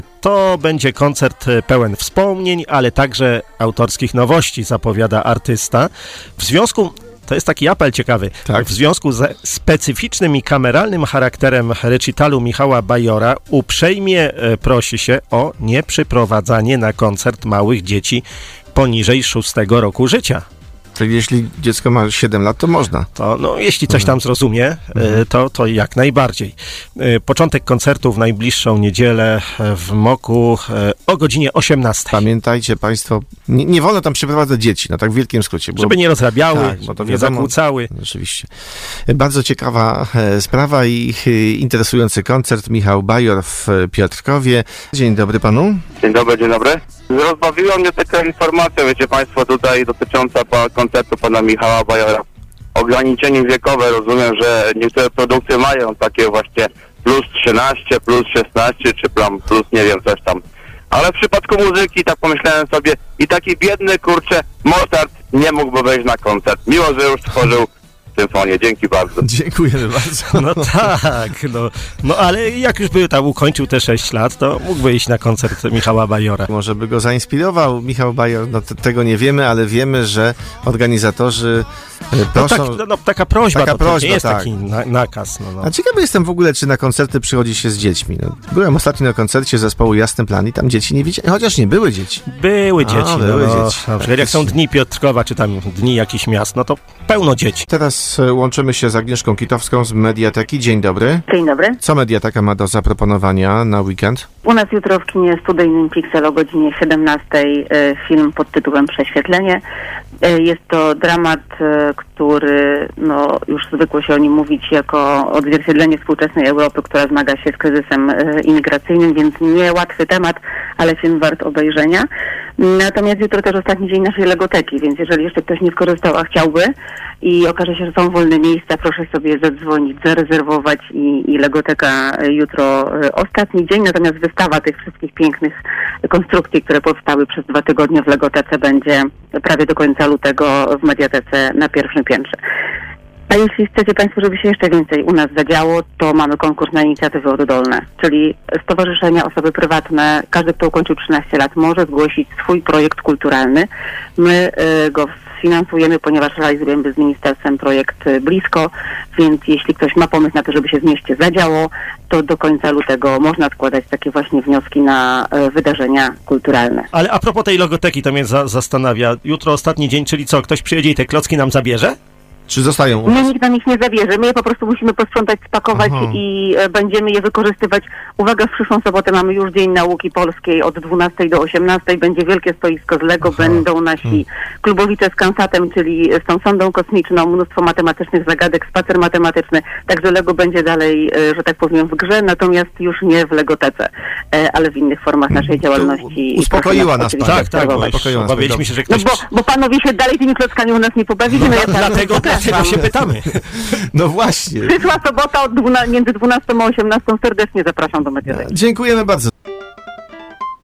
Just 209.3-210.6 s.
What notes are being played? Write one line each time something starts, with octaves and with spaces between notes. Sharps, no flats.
G4 D5
F5
E5
F5
E5
E4 A#4 D5
A5
G5
C6